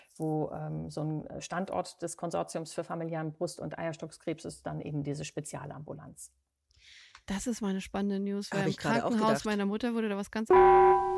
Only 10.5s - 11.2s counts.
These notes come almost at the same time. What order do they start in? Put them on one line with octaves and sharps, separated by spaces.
F#4 B5 G5